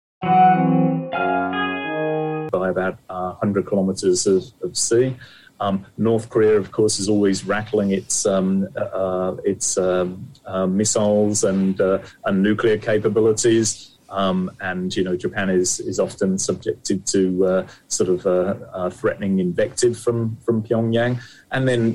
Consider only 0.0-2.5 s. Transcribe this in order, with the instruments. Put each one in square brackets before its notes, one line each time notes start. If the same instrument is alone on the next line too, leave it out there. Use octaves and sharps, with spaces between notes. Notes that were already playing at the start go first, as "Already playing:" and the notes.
[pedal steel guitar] E3 F#3 [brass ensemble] F#5
[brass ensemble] C4
[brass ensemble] F#2 [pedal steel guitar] F5 G#5 F6
[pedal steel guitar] G#4
[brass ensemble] D#3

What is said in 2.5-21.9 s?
by about uh, 100 kilometers of, of sea. Um, North Korea, of course, is always rattling its um, uh, uh, its um, uh, missiles and uh, and nuclear capabilities. Um, and you know, Japan is is often subjected to uh, sort of uh, threatening invective from from Pyongyang. And then